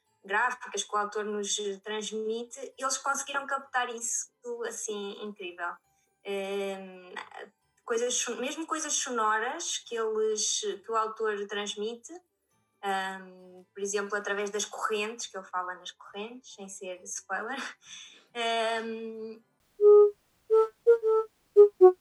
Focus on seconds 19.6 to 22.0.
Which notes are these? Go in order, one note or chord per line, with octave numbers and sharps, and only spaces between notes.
G#4
A4
A#4
A4
G#4
F#4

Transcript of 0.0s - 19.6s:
gráficas que o autor nos transmite, eles conseguiram captar isso assim incrível. Ehm, coisas, mesmo coisas sonoras que, eles, que o autor transmite, um, por exemplo, através das correntes, que ele fala nas correntes, sem ser spoiler, um,